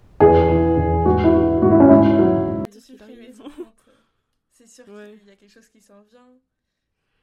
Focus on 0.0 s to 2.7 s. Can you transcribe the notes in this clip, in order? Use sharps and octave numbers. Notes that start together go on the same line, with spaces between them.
E2 G#4
E3
E2
G#2 F#4
E4
E3 F#4
G#2 F#4
E4
C#4
G#2 E4
F#3